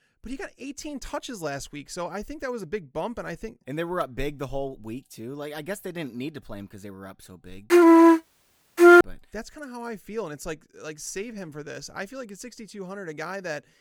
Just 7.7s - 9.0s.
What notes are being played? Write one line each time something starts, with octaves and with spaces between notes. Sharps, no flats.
F4
E4
F4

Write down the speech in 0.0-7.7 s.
but he got 18 touches last week. So I think that was a big bump. And I think. And they were up big the whole week, too. Like, I guess they didn't need to play him because they were up so big,